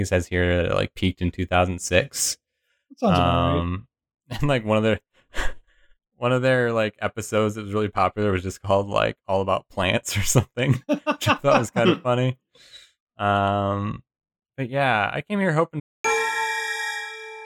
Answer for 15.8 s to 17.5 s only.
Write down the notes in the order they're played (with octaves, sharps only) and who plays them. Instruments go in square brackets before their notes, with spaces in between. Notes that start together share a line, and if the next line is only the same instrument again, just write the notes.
[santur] A4 G#5 C6 [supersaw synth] G#6 A#6 [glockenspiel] D7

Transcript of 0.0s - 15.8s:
it says here that it like peaked in 2006 That sounds about right. um and like one of their one of their like episodes that was really popular was just called like all about plants or something which i thought was kind of funny um but yeah i came here hoping